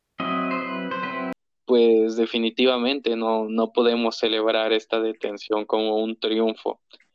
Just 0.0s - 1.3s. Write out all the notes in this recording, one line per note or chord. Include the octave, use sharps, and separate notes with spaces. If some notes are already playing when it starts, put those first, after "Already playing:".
F#3 C4 E4 D#5
C5
B4
C5
F#3 C4 E4 B4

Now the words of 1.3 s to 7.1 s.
pues definitivamente no, no podemos celebrar esta detención como un triunfo